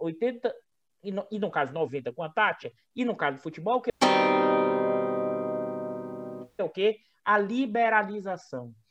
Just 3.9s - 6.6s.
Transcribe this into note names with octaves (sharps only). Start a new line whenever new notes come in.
B2 D#3 G3 C4 D#4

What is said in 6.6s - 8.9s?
é o quê? A liberalização.